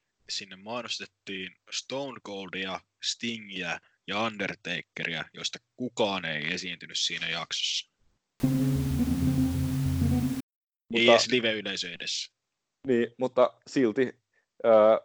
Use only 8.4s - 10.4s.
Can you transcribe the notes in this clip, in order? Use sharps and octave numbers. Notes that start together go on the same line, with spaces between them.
C#3 C4
C#3
D#2
D#2
B3
F2 C4
C#3 C4
F2 C4
C#3
C#3
F2
C#3 A#3
B3
C4